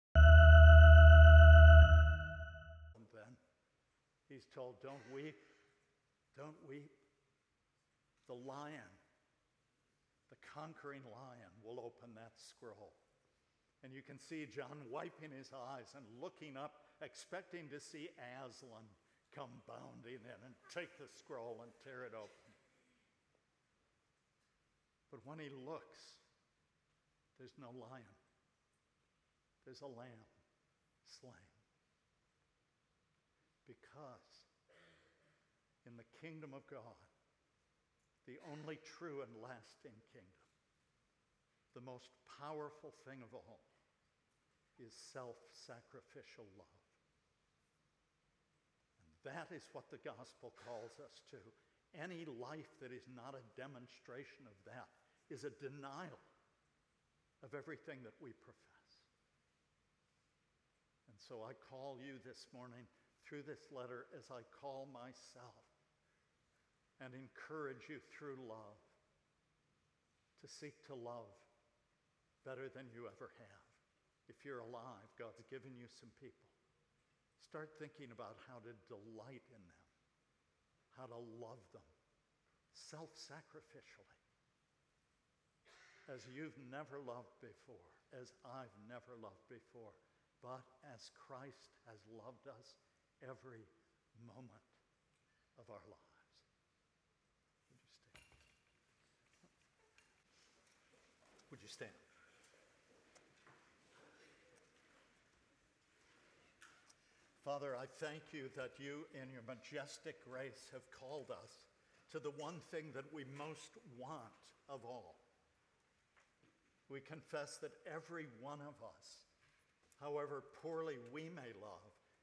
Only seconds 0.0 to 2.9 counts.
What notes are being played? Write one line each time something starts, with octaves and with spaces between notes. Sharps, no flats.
D#2 E5 F#6